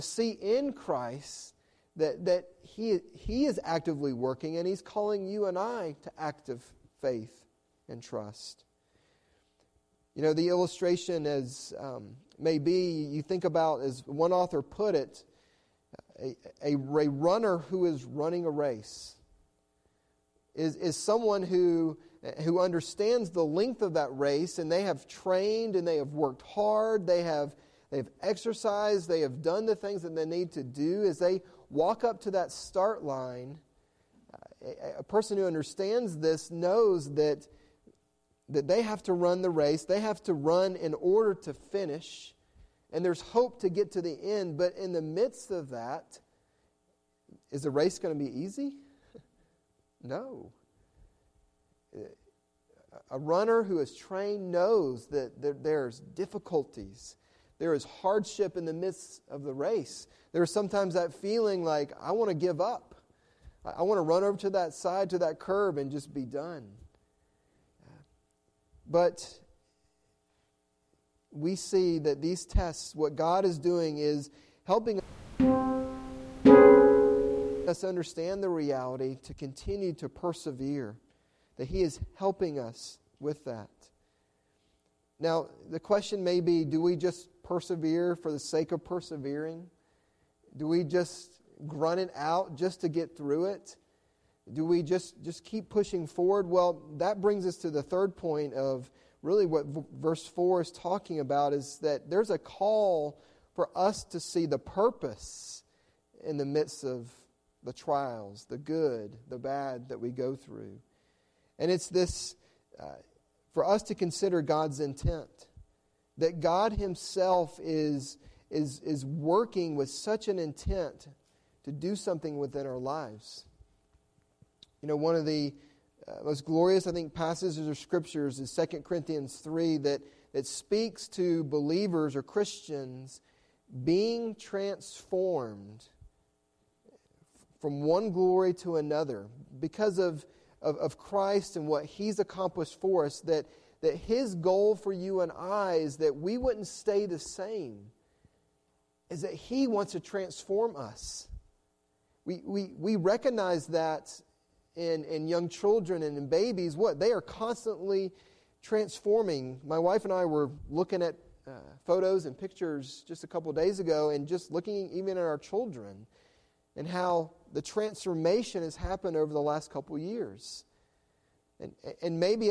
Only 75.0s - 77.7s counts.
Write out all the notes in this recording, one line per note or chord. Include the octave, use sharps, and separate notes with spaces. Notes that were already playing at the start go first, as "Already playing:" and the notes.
C4
C4 C#4 G#4 B4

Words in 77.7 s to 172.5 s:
us understand the reality to continue to persevere, that He is helping us with that. Now, the question may be do we just persevere for the sake of persevering? Do we just grunt it out just to get through it? Do we just, just keep pushing forward? Well, that brings us to the third point of really what verse 4 is talking about is that there's a call for us to see the purpose in the midst of the trials, the good, the bad that we go through. And it's this uh, for us to consider God's intent. That God Himself is is, is working with such an intent to do something within our lives. You know, one of the uh, most glorious, I think, passages of scriptures is 2 Corinthians 3 that, that speaks to believers or Christians being transformed from one glory to another because of, of, of Christ and what He's accomplished for us, that, that His goal for you and I is that we wouldn't stay the same is that He wants to transform us. We, we, we recognize that in, in young children and in babies. What? They are constantly transforming. My wife and I were looking at uh, photos and pictures just a couple days ago and just looking even at our children and how the transformation has happened over the last couple years. And, and maybe